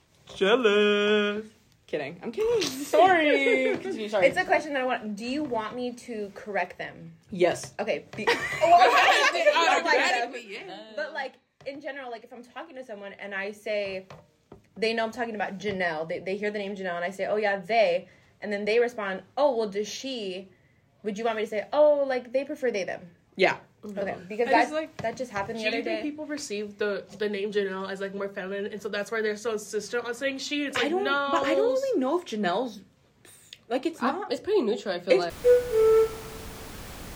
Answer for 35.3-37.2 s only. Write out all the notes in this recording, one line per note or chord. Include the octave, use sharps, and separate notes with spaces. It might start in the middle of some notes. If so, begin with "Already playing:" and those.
B4
A4